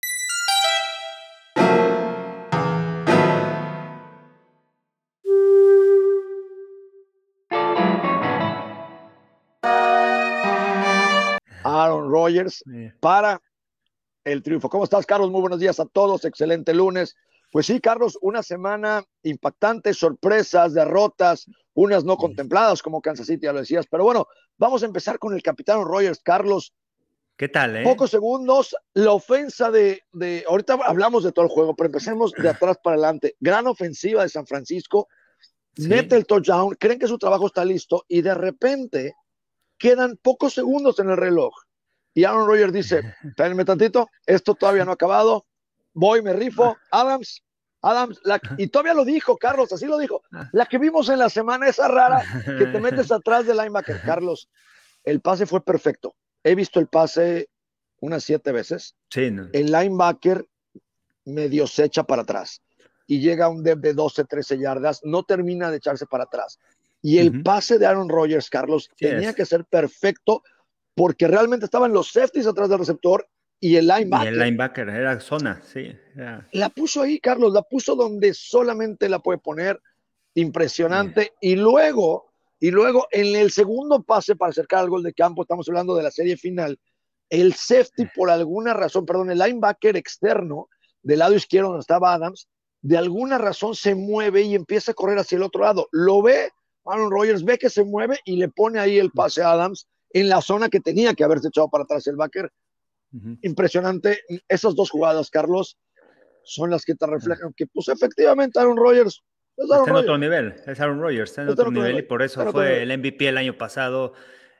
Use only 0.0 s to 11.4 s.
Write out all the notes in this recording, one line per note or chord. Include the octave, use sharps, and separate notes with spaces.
B6
F6
G5
E5
F3 F#3 A3 A#3
E2
D#3 F3 F#3 A3 B3
G4
F4 A4 D5
F#3 G#3 E4 F4 B4
F2 D#4 C#5
A2 C#3 E3 B3 C#4 D4
G#2 E4
A#3 F#4 D#5
G3
D5